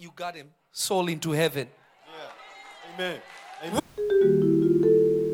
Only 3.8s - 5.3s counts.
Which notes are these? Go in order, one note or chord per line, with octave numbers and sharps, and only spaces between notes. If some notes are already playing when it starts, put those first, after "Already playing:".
G#4
G4
D#3 G3 A#3 F#4
E4
F4
A4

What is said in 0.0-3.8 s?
you got him. Soul into heaven. Amen. Amen.